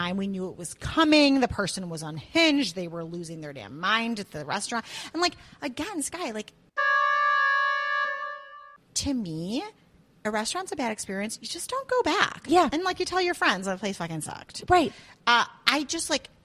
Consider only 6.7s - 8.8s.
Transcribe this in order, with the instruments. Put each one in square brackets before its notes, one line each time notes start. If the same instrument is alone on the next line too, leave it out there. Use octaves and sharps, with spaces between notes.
[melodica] C#5 D5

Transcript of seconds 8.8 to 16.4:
to me, a restaurant's a bad experience. You just don't go back. Yeah. And like you tell your friends, the place fucking sucked. Right. Uh, I just like